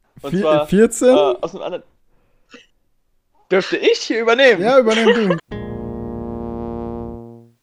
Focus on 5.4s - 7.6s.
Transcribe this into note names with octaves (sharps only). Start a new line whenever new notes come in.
D1 A#1 A#2 G#3